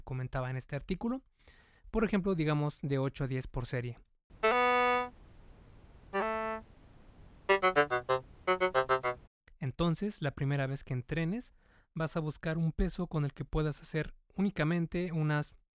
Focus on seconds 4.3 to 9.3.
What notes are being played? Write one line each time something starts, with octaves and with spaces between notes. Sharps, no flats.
A3
B3
G3
A3
G3
F#3
D3
B2
C3
F#3
F#3
C3
C3
B2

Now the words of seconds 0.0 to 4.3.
comentaba en este artículo, por ejemplo, digamos de 8 a 10 por serie.